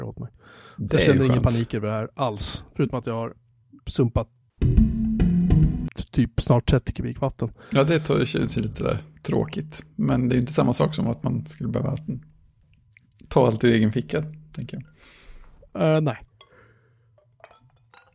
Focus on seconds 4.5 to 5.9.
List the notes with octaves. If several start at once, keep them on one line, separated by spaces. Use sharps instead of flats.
E1
A3
F3
D#3
B3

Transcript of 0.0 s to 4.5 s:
det åt mig. Så Det jag är känner ingen panik över det här alls. Förutom att jag har sumpat